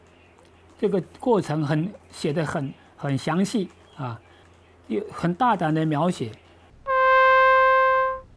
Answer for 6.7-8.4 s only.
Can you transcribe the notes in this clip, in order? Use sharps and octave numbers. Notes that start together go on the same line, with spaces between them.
C5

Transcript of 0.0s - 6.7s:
这个过程很写的很很详细啊，有很大胆的描写。